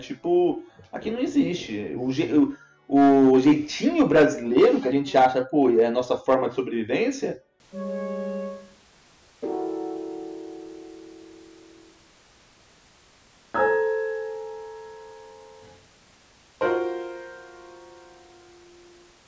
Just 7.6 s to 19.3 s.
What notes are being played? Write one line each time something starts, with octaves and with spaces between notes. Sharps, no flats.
G3 G#3 C#5
E4 F#4 G4 A4 A#4 D5
A4 C5 G#5 A#5 E6 G#6
F4 F#4 A#4 C5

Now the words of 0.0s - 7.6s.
Tipo, aqui não existe. O, je- o- o jeitinho brasileiro que a gente acha, pô, é a nossa forma de sobrevivência,